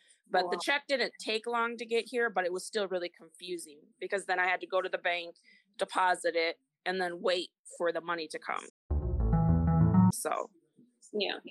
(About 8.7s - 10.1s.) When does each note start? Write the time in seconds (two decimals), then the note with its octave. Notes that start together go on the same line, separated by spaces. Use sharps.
8.90 D2
9.02 A#1
9.20 A1
9.33 E3
9.49 E2
9.67 E3
9.81 A2
9.94 F#3